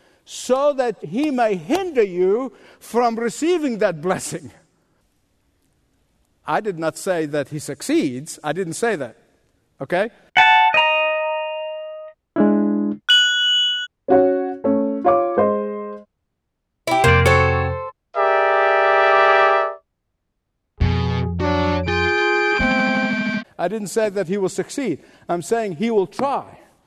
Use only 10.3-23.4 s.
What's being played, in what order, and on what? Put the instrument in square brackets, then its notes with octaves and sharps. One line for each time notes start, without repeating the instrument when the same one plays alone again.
[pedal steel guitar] F#5 A5
D#5 A#5
[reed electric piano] G#3 D4 E4
[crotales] F#6 F#7
[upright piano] C#4 F#4 C#5
A3 C#4
F4 C#5 D6
G#3 C5 D#5
[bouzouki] E4 G4
[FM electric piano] F2 C3 [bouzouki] A#3 [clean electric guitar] C5 D5
[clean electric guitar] C4 F#4 C#5 [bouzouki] A4 C5
[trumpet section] G4 G#4 A#4 D5 E5
[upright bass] F2 [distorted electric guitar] B2 [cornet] G#4
[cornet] D4 [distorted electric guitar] F#4 C#5
[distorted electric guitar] F4 C6 [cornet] G#4 [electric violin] G6 D7
[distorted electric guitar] G#3 A3 [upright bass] B3 [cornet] C4